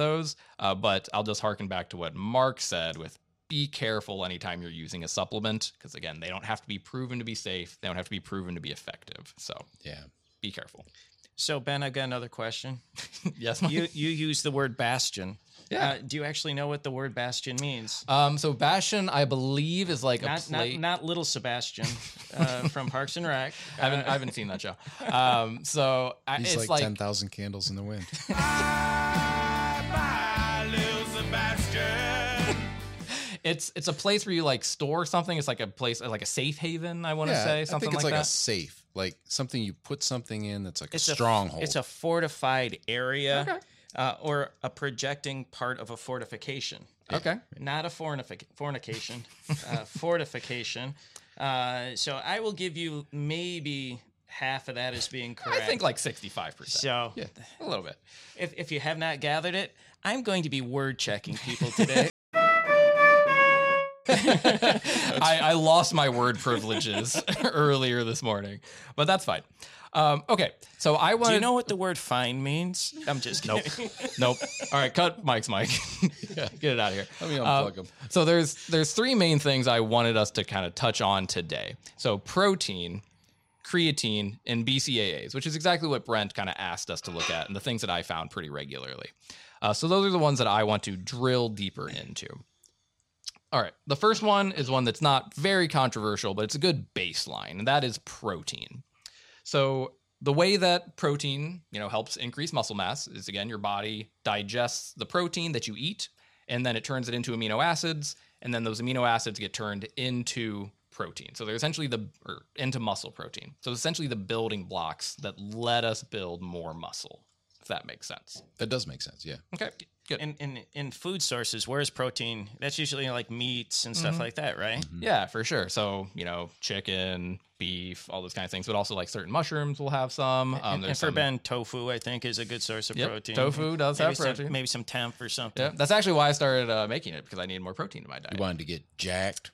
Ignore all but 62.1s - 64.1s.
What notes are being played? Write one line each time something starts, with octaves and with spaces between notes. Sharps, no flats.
E5
D5
D5
C#5